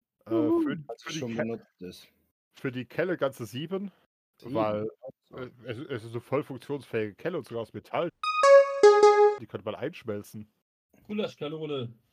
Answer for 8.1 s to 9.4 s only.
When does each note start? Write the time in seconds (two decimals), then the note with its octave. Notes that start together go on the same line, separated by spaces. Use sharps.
8.23 D#6
8.43 C#5
8.83 G#4
9.03 G#4